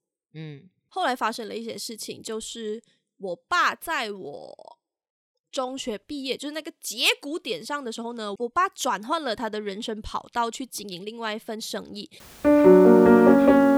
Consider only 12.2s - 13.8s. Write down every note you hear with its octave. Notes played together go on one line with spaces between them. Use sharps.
D4
F#3
A#3
A#3
C#4
C#4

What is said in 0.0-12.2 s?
嗯，后来发生了一些事情，就是我爸在我。中学毕业就是那个节骨点上的时候呢，我爸转换了他的人生跑道，去经营另外一份生意。